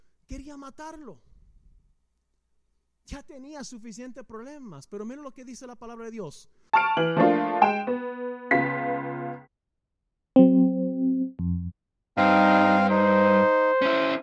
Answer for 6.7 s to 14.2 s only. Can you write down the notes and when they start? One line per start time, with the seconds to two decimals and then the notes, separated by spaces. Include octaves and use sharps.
6.73 A5 C#6 F6 D7
6.97 E3 F#7
7.17 F3 A3 A#3 D4 F4
7.62 G#3 G5 E7
7.87 B3
8.51 C#2 C#3 B3 F4 B6
10.36 F#3 C4
11.39 F2
12.17 G2 C4 D#4 F5
12.90 D#4 C5
13.82 C#4 E4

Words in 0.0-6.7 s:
quería matarlo. Ya tenía suficientes problemas, pero miren lo que dice la palabra de Dios.